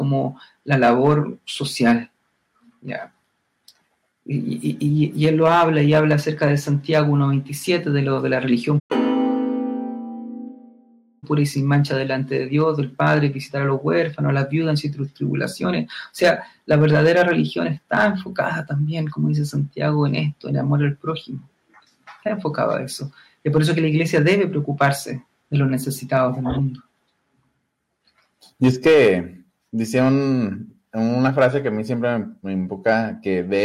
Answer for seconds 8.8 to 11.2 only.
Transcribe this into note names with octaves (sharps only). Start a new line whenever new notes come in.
A#3 C4 D#4 G4 A4 B4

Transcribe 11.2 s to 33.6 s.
pura y sin mancha delante de Dios, del Padre, visitar a los huérfanos, a las viudas en sus tribulaciones. O sea, la verdadera religión está enfocada también, como dice Santiago, en esto, en amor al prójimo. Está enfocada a eso. Y por eso que la iglesia debe preocuparse de los necesitados del mundo. Y es que dice una frase que a mí siempre me, me invoca, que de